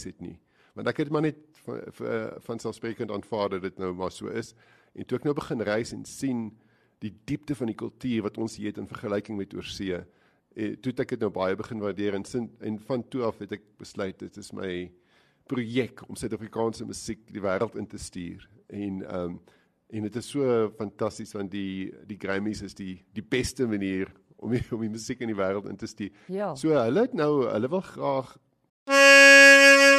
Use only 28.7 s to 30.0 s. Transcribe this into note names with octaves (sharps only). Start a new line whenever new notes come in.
C#4